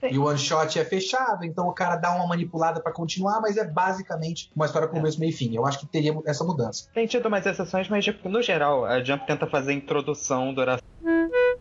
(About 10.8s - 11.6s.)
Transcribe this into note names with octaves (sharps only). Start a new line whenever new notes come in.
E4
B4